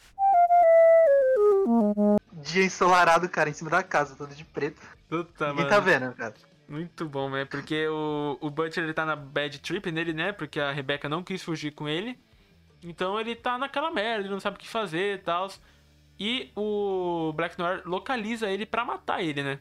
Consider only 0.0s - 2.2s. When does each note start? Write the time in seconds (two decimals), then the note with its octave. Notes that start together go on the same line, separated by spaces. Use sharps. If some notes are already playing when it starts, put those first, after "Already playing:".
0.19 G5
0.34 F5
0.49 F5
0.63 E5
1.07 C#5
1.22 C5
1.37 G#4
1.52 G4
1.66 A#3
1.81 G#3
1.96 G#3